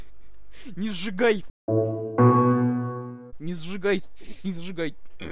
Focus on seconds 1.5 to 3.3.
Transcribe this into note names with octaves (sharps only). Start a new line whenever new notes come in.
A2
B2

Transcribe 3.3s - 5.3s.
Не сжигай! Не сжигай!